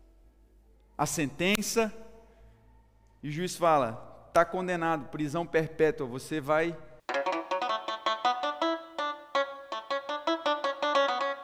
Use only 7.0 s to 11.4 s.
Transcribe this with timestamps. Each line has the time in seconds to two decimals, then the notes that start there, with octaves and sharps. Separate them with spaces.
7.09 B2
7.14 C#3
7.26 F#3
7.32 E3
7.51 F#3
7.62 B3
7.69 A3
7.88 A3
8.06 A3
8.25 B3
8.43 D4
8.62 E4
8.98 D4
9.35 C#4
9.72 A3
9.90 C#4
10.09 D4
10.27 E4
10.46 D4
10.64 C#4
10.82 D4
10.95 C#4
11.08 B3
11.21 C#4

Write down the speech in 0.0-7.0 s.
a sentença, e o juiz fala: está condenado, prisão perpétua, você vai